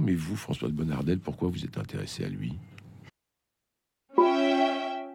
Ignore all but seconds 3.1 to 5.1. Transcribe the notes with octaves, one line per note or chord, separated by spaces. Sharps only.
C#4 F4 E5 G5